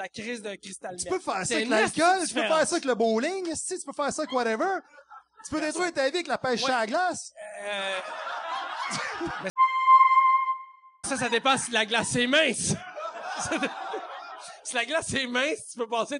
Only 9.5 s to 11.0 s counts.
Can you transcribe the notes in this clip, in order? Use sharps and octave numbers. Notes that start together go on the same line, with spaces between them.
C6